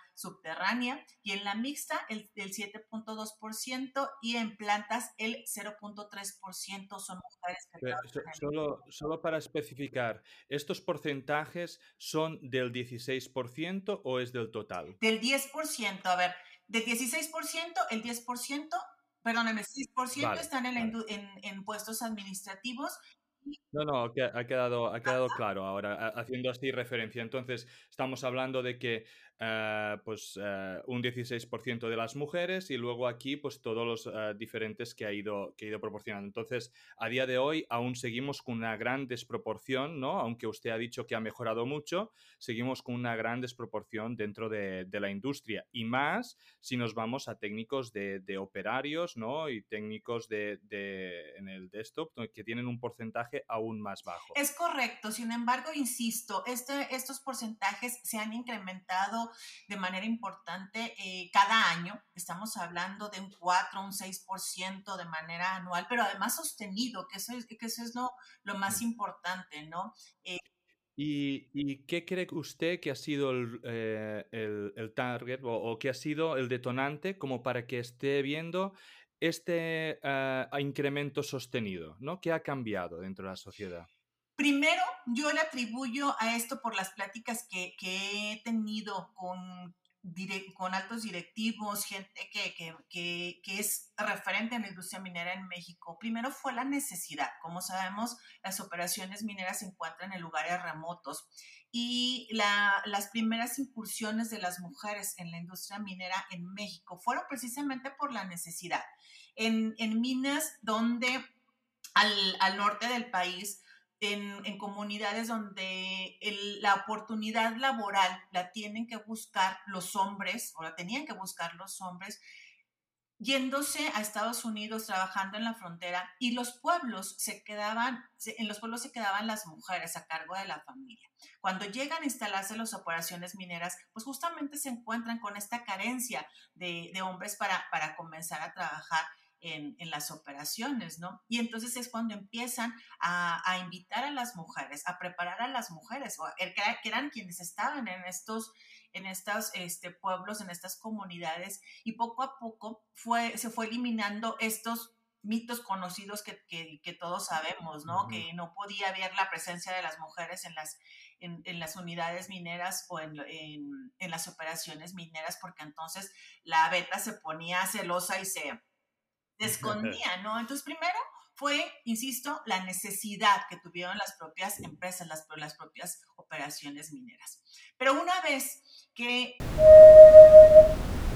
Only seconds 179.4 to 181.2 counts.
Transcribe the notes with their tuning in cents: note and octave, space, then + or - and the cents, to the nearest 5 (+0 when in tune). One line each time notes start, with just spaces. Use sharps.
D#5 +0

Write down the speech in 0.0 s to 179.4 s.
subterránea, y en la mixta el, el 7.2%, y en plantas el 0.3% son mujeres. Que solo, solo para especificar, ¿estos porcentajes son del 16% o es del total? Del 10%, a ver, del 16%, el 10%, perdón, el 6% están en, en, en puestos administrativos No, no, ha quedado, ha quedado claro ahora, haciendo así referencia. Entonces, estamos hablando de que eh, pues, eh, un 16% de las mujeres y luego aquí pues todos los eh, diferentes que ha, ido, que ha ido proporcionando. Entonces, a día de hoy aún seguimos con una gran desproporción, ¿no? Aunque usted ha dicho que ha mejorado mucho, seguimos con una gran desproporción dentro de, la industria y más si nos vamos a técnicos de, operarios, ¿no? Y técnicos de, en el desktop que tienen un porcentaje aún más bajo. Es correcto, sin embargo, insisto, este, estos porcentajes se han incrementado de manera importante eh, cada año. Estamos hablando de un 4, un 6% de manera anual, pero además sostenido, que eso es, que eso es lo, lo más importante, ¿no? Eh, ¿Y, qué cree usted que ha sido el, eh, el, target o, o, que ha sido el detonante como para que esté viendo este incremento sostenido? ¿no? ¿Qué ha cambiado dentro de la sociedad? Primero, yo le atribuyo a esto por las pláticas que, he tenido con, con altos directivos, gente que, que, es referente en la industria minera en México. Primero fue la necesidad. Como sabemos, las operaciones mineras se encuentran en lugares remotos y las primeras incursiones de las mujeres en la industria minera en México fueron precisamente por la necesidad. En, en minas donde al, al norte del país en, comunidades donde la oportunidad laboral la tienen que buscar los hombres, o la tenían que buscar los hombres, yéndose a Estados Unidos, trabajando en la frontera, y los pueblos se quedaban, en los pueblos se quedaban las mujeres a cargo de la familia. Cuando llegan a instalarse las operaciones mineras, pues justamente se encuentran con esta carencia de, de hombres para, para comenzar a trabajar en, las operaciones, ¿no? Y entonces es cuando empiezan a, invitar a las mujeres, a preparar a las mujeres, er, que eran quienes estaban en estos, en estos este, pueblos, en estas comunidades, y poco a poco fue, se fue eliminando estos mitos conocidos que, que, todos sabemos, ¿no? Que no podía haber la presencia de las mujeres en las, en, las unidades mineras o en, en, las operaciones mineras, porque entonces la beta se ponía celosa y se, escondía, ¿no? Entonces, primero fue, insisto, la necesidad que tuvieron las propias empresas, las, las propias operaciones mineras. Pero una vez que